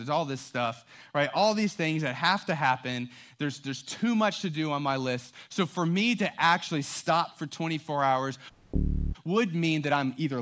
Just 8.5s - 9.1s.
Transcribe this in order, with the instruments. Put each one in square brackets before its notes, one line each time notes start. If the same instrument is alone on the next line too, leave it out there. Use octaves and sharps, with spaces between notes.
[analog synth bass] D1